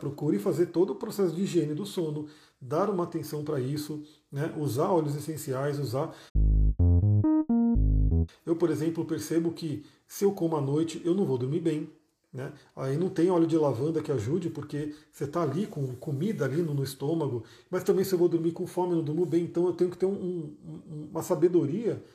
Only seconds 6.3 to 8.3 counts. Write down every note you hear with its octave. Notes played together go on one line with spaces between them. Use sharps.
G#1
F2
G#2
D#4
A#3
G#1
E2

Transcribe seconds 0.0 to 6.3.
Procure fazer todo o processo de higiene do sono, dar uma atenção para isso, né? Usar óleos essenciais, usar.